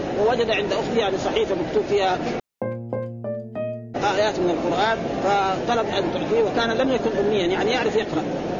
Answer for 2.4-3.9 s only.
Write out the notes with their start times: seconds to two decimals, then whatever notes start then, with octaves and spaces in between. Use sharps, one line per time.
2.62 A#2 C5
2.93 A#2 C5
3.24 A3 D5
3.55 A#2 D#5